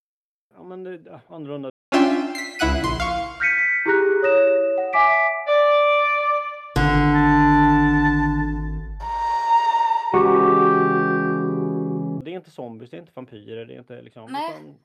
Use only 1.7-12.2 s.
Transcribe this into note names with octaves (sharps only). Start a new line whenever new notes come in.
C#4 D4 F4 E5 G5 C6
B6 C7
C#2 E4 E5 F#5 F#6 D#7
A#1 C6
F5 C#6
F6 G6 A#6 B6 C#7 D#7
E4 G4 G#4 A#5 F#6 A#6
C#5 D#6 A#6 E7
F#5
E5 G#5 D6 B6 D7
D5
G#1 D3
A5
A#5
C#3 E3 G#3 F#4 G4 C#6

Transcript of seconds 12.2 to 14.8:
Det är inte zombies, det är inte vampyrer, det är inte liksom. Nej.